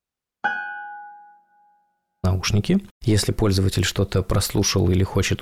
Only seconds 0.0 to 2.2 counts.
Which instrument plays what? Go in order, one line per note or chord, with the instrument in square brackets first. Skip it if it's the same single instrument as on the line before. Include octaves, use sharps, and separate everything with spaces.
[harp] G#5 F#6 G6